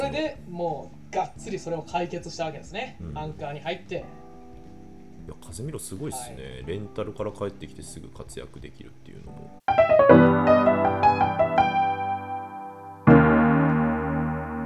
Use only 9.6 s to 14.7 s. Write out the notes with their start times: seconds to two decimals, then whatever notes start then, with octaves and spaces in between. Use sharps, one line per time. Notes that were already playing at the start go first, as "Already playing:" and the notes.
9.68 G5
9.78 E5
9.89 D#5
9.99 C#5
10.09 G2 E3 G3 B3 B4
10.47 D#5
10.66 E5
10.85 G5
11.03 G#5
11.21 G5
11.39 E5
11.58 G5
13.07 D#2 D#3 A#3 C#4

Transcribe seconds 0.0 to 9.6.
それでもうがっつりそれを解決したわけですね、うん。アンカーに入って。いや風見ろすごいですね、レンタルから帰ってきてすぐ活躍できるっていうのも。